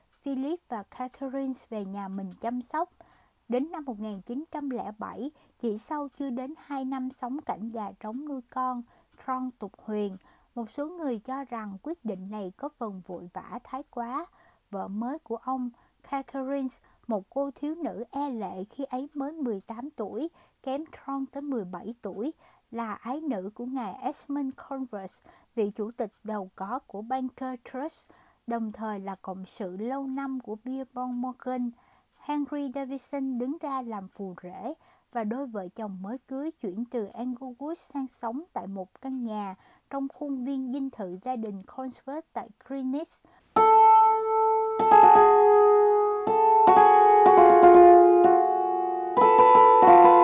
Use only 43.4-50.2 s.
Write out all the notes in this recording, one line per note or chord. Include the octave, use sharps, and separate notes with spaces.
A4
A4
G#4
F#4
G#4
A4
F#4
G#4
F#4
F4
F#4
F4
F4
F#4
A4 B4
B4
A4
F#4
F4
B4